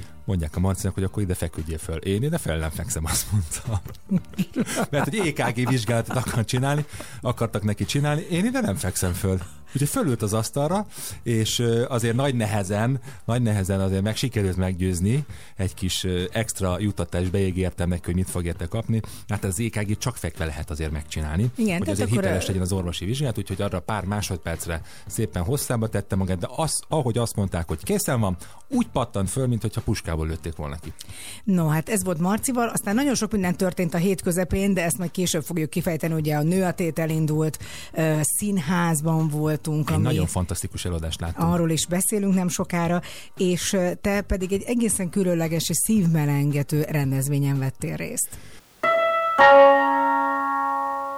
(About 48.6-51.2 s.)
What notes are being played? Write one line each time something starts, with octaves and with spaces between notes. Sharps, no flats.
E5
C#4 A#5